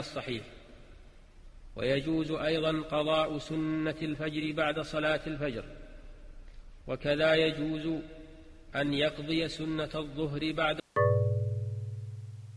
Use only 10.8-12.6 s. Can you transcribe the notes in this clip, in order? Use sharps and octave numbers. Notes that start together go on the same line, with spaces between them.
G#2 B2 B4 D5 C#6 A6